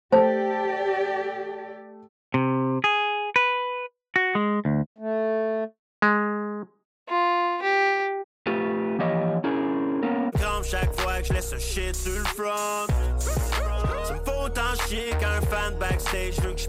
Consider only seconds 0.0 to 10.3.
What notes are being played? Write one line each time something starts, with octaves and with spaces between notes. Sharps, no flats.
A3 G4 C5 D5 A5
C3
G#4
B4
F#4
G#3
D2
A3
G#3
F4
G4
A3 F4 G4 B4
E3 F3 A#3 G4 C#5 D#5
C#4 D#4 E4 G#4 A#4
A#3 B3 C#4 A#4